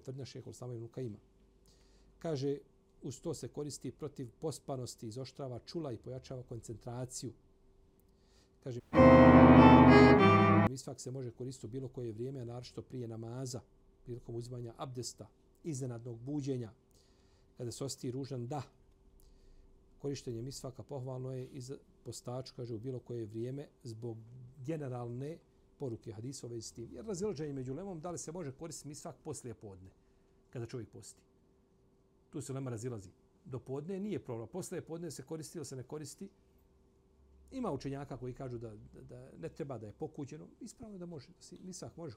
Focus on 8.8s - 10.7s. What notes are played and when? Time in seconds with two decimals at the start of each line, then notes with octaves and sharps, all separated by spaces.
8.94 E2 C3 D#3 C5
9.55 A4
9.87 G#4
10.18 G#2 E3 G3 G4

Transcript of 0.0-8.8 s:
tvrdnja šeha Ulsama ibn Kaima. Kaže, uz to se koristi protiv pospanosti, izoštrava čula i pojačava koncentraciju. Kaže,